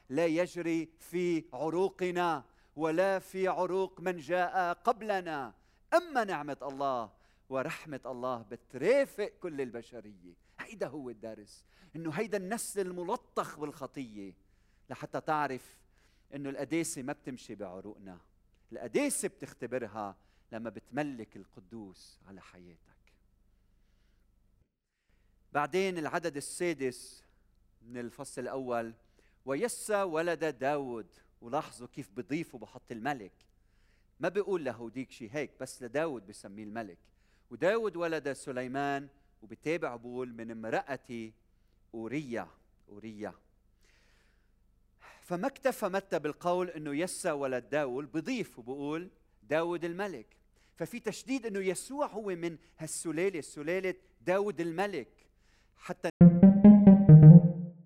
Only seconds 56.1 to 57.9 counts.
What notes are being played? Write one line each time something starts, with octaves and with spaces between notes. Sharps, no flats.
F3
G3
G#3
G3
D#3
D#3
F3